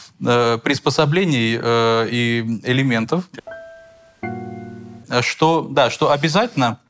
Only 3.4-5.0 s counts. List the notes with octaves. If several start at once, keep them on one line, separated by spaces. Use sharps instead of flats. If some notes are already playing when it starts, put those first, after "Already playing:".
E5 G6
G2 A#2 F#4 F5 F#6 C7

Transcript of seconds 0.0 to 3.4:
э, приспособлений э, и элементов.